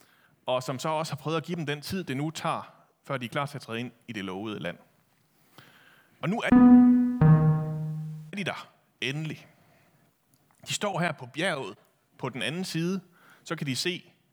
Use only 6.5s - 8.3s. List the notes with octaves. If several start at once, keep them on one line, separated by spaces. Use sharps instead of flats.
B3
D#3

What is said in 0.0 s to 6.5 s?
og som så også har prøvet at give dem den tid, det nu tager, før de er klar til at træde ind i det lovede land. Og nu er